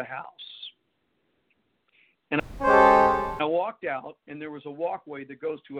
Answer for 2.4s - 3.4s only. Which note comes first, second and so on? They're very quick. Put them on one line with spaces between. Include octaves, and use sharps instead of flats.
C#4 C5 G#3 G4 A4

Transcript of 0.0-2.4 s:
house and